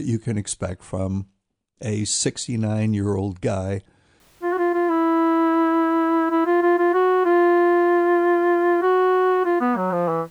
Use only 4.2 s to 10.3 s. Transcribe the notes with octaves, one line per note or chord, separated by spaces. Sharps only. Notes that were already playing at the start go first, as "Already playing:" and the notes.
F4
F#4
F4
F4
E4
E4
F4
F4
F4
F#4
F4
F#4
F4
B3
F#3
F3
E3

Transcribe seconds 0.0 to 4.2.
you can expect from a 69 year old guy